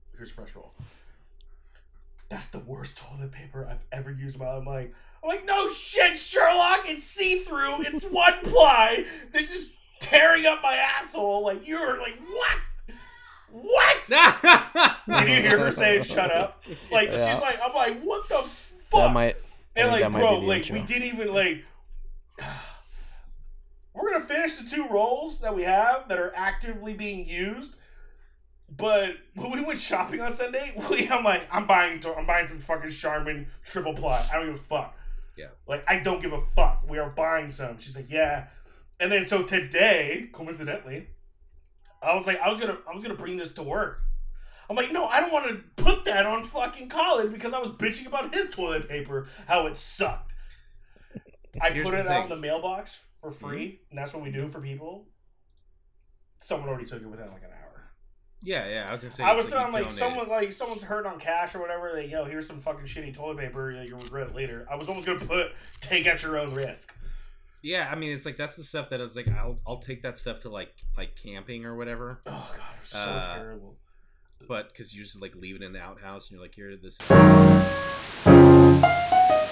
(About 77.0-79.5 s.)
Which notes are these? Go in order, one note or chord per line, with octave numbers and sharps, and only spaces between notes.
G#1 F#2 D#3 C#5
F2 C#3 F3 D#5
F5
F#5
D#5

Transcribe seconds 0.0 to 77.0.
here's a fresh roll. That's the worst toilet paper I've ever used in my life. I'm like, I'm like, no shit, Sherlock. It's see through. It's one ply. This is tearing up my asshole. Like you're like what? What? Did you hear her say shut up? Like Yeah. she's like, I'm like, what the fuck? That might. I And like, that might bro, be the like intro. we didn't even like. We're gonna finish the two rolls that we have that are actively being used. But when we went shopping on Sunday, we, I'm like, I'm buying, I'm buying some fucking Charmin triple ply. I don't give a fuck. Yeah. Like I don't give a fuck. We are buying some. She's like, yeah. And then so today, coincidentally, I was like, I was gonna, I was gonna bring this to work. I'm like, no, I don't want to put that on fucking Colin because I was bitching about his toilet paper, how it sucked. I Here's put it out in the mailbox for free, hmm? and that's what we do for people. Someone already took it within like an hour. Yeah yeah i was gonna say I was you like someone like someone's hurt on cash or whatever. They go, here's some fucking shitty toilet paper. Like, you'll regret it later. I was almost gonna put take at your own risk. Yeah, I mean, it's like that's the stuff that it's like I'll I'll take that stuff to like like camping or whatever, Oh god, it was so Uh, terrible. but because you just like leave it in the outhouse and you're like, here, this